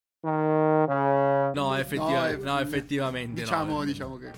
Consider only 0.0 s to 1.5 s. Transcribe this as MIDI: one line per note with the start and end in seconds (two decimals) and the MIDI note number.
0.24 0.84 51
0.87 1.50 49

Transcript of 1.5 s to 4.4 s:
No, effettiva- eh, no, effettivamente no. Diciamo, diciamo che.